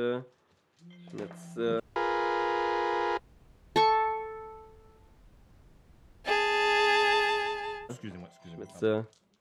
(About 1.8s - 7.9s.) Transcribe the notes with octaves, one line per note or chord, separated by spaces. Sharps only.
F4 G#4 A#4 B4
A4 C#6
G#4 A5